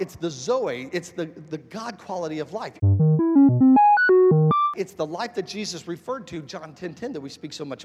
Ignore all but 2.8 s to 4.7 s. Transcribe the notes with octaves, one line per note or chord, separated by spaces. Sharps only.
G2
D#3
E4
C#4
B2
C4
G#5
F#6
F#4
D#3
D6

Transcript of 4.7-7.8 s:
It's the life that Jesus referred to, John 10 10, that we speak so much